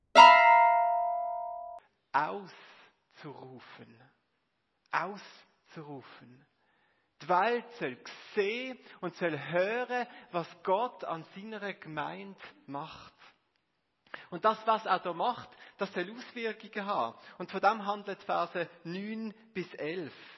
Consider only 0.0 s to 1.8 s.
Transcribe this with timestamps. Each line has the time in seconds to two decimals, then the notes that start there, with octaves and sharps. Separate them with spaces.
0.15 E5 F5 A#5 B5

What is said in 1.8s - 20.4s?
auszurufen. Auszurufen. Welt soll sehen und soll hören, was Gott an seiner Gemeinde macht. Und das, was er da macht, das soll Auswirkungen haben. Und von dem handelt Verse 9 bis 11.